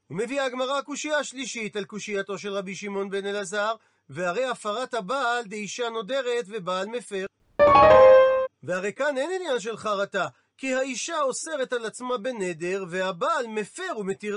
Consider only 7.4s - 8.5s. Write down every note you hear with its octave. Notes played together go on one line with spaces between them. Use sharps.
D5
C#6
G#5
D#5
C5